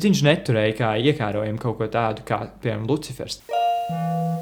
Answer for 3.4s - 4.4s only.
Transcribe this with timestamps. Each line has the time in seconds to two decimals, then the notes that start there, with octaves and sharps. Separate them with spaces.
3.49 A#4 D5 F5
3.89 E3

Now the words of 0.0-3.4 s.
viņš neturēja kā iekārojumu kaut ko tādu, kā piemēram Lucifers